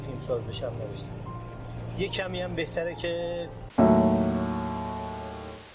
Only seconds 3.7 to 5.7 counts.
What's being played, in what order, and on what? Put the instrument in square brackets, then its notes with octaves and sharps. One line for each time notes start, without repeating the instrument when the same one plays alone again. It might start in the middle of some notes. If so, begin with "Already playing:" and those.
[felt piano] D#2 A2 F#3 E5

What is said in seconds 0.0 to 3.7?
فیلم ساز بشم نوشتم. یه کمی هم بهتره که